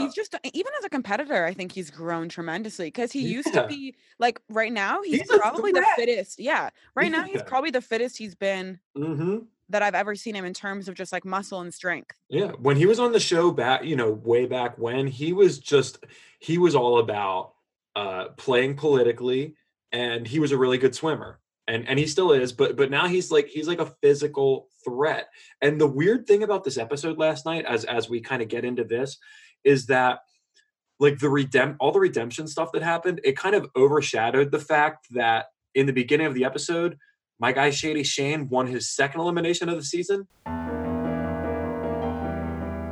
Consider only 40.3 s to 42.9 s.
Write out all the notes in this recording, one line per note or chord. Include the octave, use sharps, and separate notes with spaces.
E2 A5
E3 A#3 D4
E2
E3 A#3 D4
E2
E3 A#3 D4
E2
E3 A#3 D4
E2 G5
E3 G3
E2
E3 G3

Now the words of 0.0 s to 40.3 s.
He's just even as a competitor, I think he's grown tremendously because he used Yeah. to be like right now he's, He's probably the fittest. Yeah. Right now he's probably the fittest he's been hmm that I've ever seen him in terms of just like muscle and strength. Yeah, when he was on the show back, you know, way back when, he was just he was all about uh playing politically and he was a really good swimmer. And and he still is, but but now he's like he's like a physical threat. And the weird thing about this episode last night as as we kind of get into this is that like the redemp all the redemption stuff that happened, it kind of overshadowed the fact that in the beginning of the episode, my guy Shady Shane won his second elimination of the season.